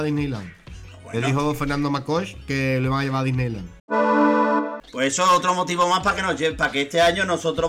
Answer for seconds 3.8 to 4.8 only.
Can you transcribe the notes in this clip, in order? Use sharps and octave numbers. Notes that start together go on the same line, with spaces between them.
A3 D4 B4